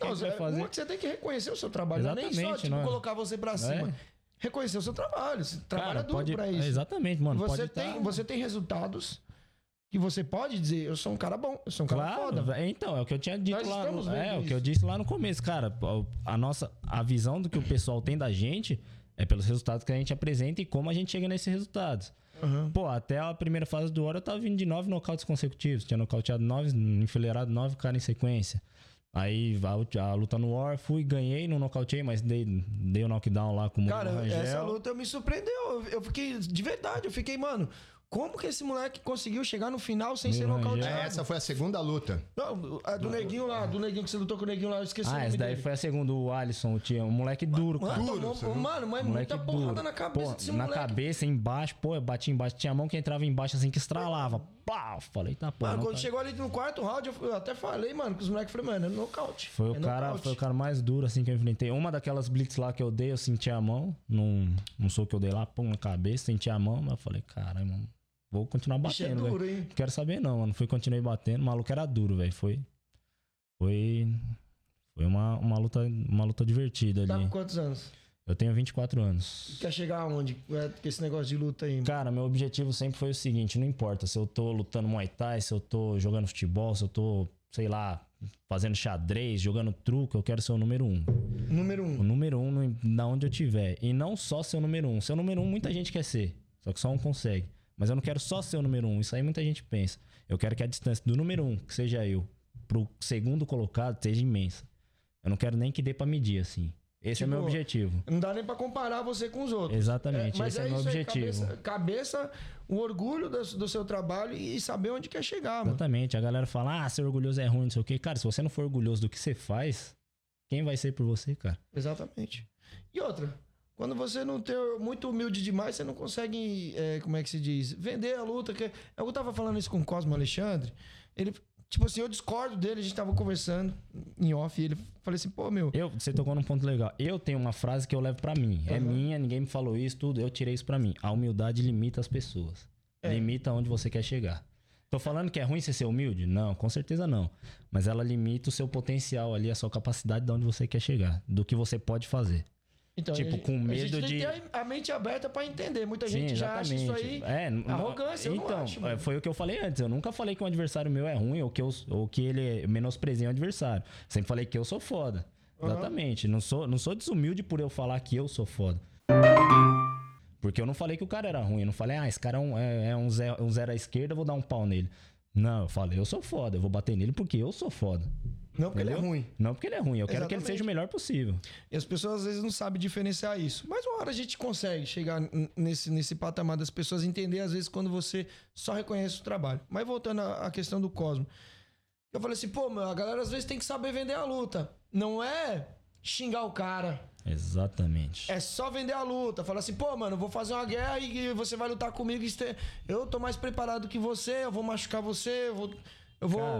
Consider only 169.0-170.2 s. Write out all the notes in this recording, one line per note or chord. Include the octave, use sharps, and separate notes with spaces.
C3 D5
D#5
D#3
C6
C3 D6